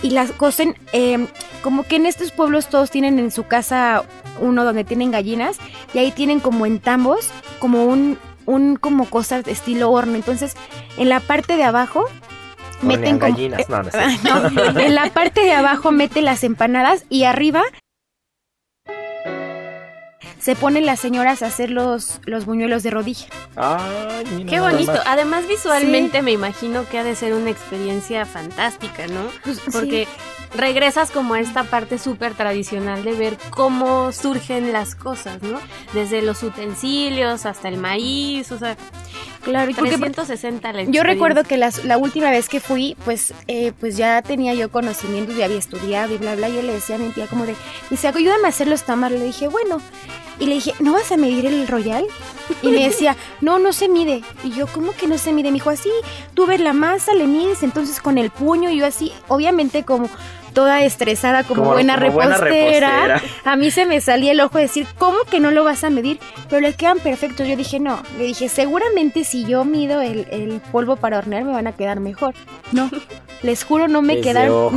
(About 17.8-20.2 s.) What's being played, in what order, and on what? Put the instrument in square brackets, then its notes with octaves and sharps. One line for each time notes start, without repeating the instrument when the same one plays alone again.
[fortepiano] G#4 [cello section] E5
[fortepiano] E3 C#4 F#4